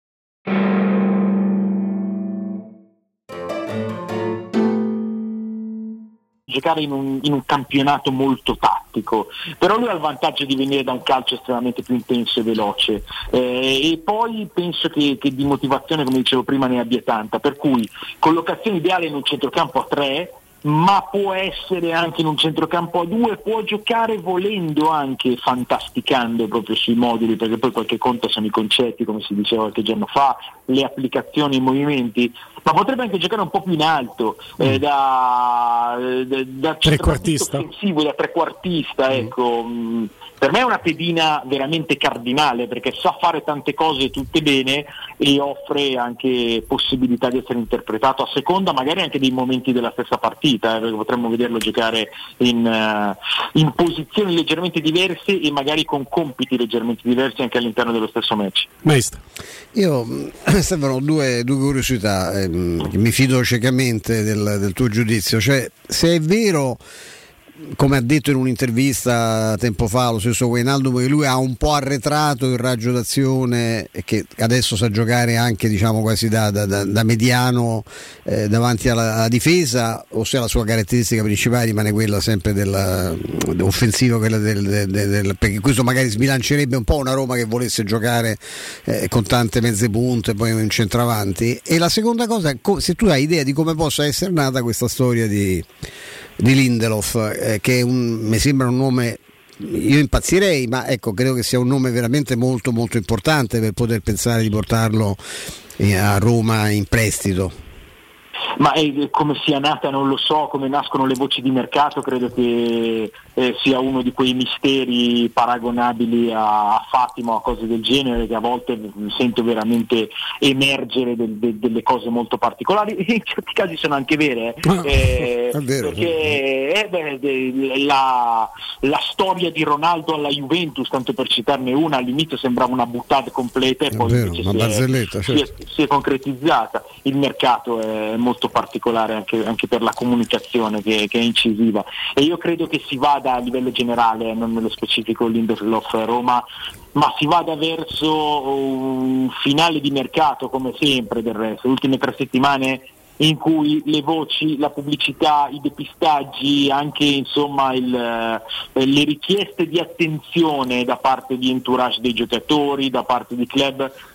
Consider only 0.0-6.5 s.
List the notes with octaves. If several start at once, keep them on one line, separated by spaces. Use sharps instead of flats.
A2 G3 A3 F#4 A4 F#5
F2 C4
E4 D5
A2 A3 D4
F3
A2 F#3 F4
A#2 A3 B3 G4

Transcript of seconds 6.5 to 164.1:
giocare in un, in un campionato molto tattico, però lui ha il vantaggio di venire da un calcio estremamente più intenso e veloce. Eh, e poi penso che, che di motivazione come dicevo prima ne abbia tanto 70, per cui collocazione ideale in un centrocampo a 3, ma può essere anche in un centrocampo a 2, può giocare volendo anche fantasticando proprio sui moduli, perché poi qualche conto sono i concetti, come si diceva qualche giorno fa, le applicazioni, i movimenti, ma potrebbe anche giocare un po' più in alto, eh, mm. da, da, da trequartista. offensivo, da trequartista, mm. ecco. Mm per me è una pedina veramente cardinale perché sa fare tante cose tutte bene e offre anche possibilità di essere interpretato a seconda magari anche dei momenti della stessa partita, eh, perché potremmo vederlo giocare in, uh, in, posizioni leggermente diverse e magari con compiti leggermente diversi anche all'interno dello stesso match. Maestro. Io Stefano ho due, due curiosità, eh, mi fido ciecamente del, del tuo giudizio, cioè se è vero come ha detto in un'intervista tempo fa lo stesso Wijnaldum che lui ha un po' arretrato il raggio d'azione e che adesso sa giocare anche diciamo quasi da, da, da mediano eh, davanti alla, alla, difesa ossia la sua caratteristica principale rimane quella sempre dell'offensivo quella del, del, del, perché questo magari sbilancerebbe un po' una Roma che volesse giocare eh, con tante mezze punte poi un centravanti. E la seconda cosa se tu hai idea di come possa essere nata questa storia di di Lindelof, eh, che un, mi sembra un nome io impazzirei, ma ecco, credo che sia un nome veramente molto molto importante per poter pensare di portarlo eh, a Roma in prestito. Ma è, come sia nata non lo so, come nascono le voci di mercato, credo che eh, sia uno di quei misteri paragonabili a, a Fatima o a cose del genere che a volte sento veramente emergere del, de, delle cose molto particolari, in certi casi sono anche vere, eh, vero, perché eh, beh, la, la, storia di Ronaldo alla Juventus, tanto per citarne una, all'inizio sembrava una buttata completa e poi vero, si, è, certo. si, è, si, è, concretizzata. Il mercato è molto particolare anche, anche per la comunicazione che, che, è incisiva e io credo che si vada a livello generale, non nello specifico Lindelof Roma, ma si vada verso un finale di mercato come sempre del resto. Le ultime tre settimane in cui le voci, la pubblicità, i depistaggi, anche insomma, il, eh, le richieste di attenzione da parte di entourage dei giocatori, da parte di club